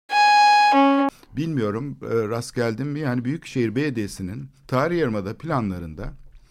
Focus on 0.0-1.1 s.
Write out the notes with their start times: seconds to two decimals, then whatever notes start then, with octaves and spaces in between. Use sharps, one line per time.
0.12 G#5
0.74 C#4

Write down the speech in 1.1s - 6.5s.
bilmiyorum e, rast geldim mi yani Büyükşehir Belediyesi'nin tarih yarımada planlarında